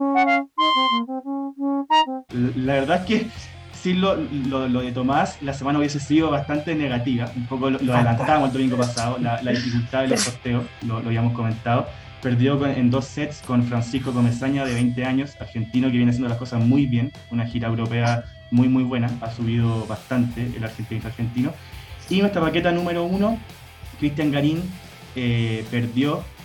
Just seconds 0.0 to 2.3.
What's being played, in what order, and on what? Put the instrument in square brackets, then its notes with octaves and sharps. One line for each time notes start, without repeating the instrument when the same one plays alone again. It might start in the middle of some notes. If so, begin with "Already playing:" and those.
Already playing: [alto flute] C#4
[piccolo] F#5
F5
[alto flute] D#4 [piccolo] C6
[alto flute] C4
A#3
C4
C#4
C#4
[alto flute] D#4 [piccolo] A#5
[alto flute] C4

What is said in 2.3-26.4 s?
La verdad es que sí lo, de Tomás la semana hubiese sido bastante negativa, un poco lo, adelantamos el domingo pasado, la, dificultad de los sorteos, lo, habíamos comentado. Perdió en dos sets con Francisco Comesaña de 20 años, argentino que viene haciendo las cosas muy bien, una gira europea muy muy buena, ha subido bastante el argentino argentino. Y nuestra paqueta número uno, Cristian Garín, eh, perdió